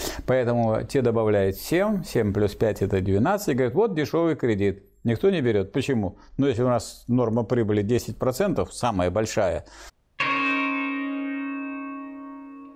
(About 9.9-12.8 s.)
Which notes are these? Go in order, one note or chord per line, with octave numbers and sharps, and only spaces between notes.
C#4 D#4 A#4 C5 C#5